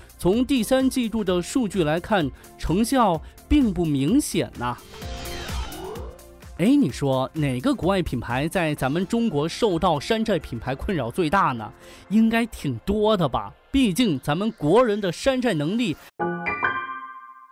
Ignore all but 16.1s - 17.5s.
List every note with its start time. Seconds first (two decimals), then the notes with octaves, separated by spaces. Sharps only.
16.19 F3 G#5 D6 F#6
16.46 D6 A#6 B6 D7
16.63 C6 D6 G6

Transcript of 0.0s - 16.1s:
从第三季度的数据来看，成效并不明显呐。哎，你说哪个国外品牌在咱们中国受到山寨品牌困扰最大呢？应该挺多的吧。毕竟咱们国人的山寨能力